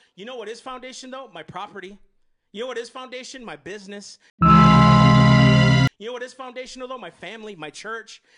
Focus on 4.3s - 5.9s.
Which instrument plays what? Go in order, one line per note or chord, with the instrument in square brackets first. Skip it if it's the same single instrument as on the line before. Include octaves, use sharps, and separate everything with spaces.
[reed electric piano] C#2 E3 E6 [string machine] C3 F5 B5 [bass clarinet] G#3